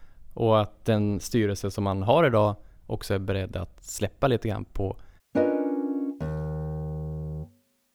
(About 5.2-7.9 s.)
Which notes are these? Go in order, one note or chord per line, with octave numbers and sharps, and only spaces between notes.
C#4 D4 F4 A#4 B4 D#5
D#2